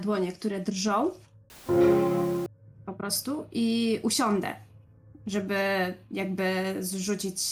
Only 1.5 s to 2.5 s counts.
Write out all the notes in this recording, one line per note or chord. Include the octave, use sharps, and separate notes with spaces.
C#3 F3 G#3 C4 F4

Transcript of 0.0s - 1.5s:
dłonie, które drżą